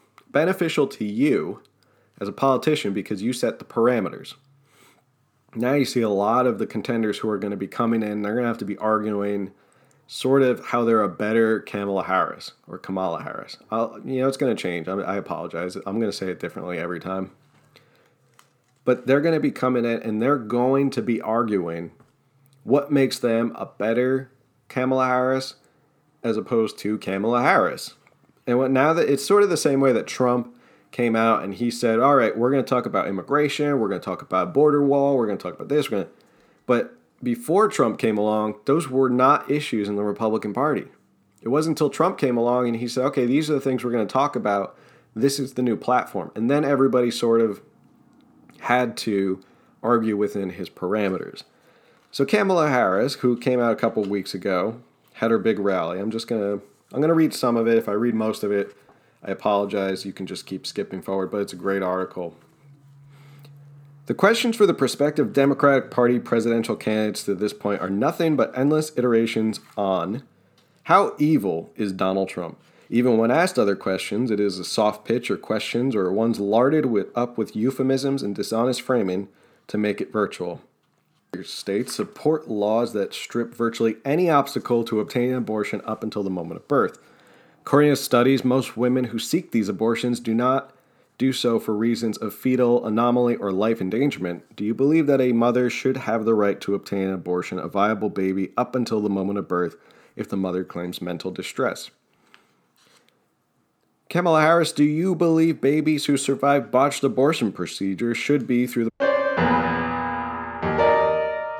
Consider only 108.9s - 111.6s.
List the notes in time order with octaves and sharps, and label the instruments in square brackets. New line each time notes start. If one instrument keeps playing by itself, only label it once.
[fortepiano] C#4 C5 D5
A#1 E2 A#2 B4
D#2
A#4 D5 D#5